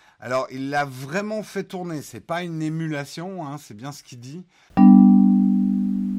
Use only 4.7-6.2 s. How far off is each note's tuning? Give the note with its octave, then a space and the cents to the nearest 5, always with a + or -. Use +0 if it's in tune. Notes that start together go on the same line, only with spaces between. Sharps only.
G3 +0 B3 +0 D4 +0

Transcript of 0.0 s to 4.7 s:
Alors, il l'a vraiment fait tourner. C'est pas une émulation, hein, c'est bien ce qu'il dit.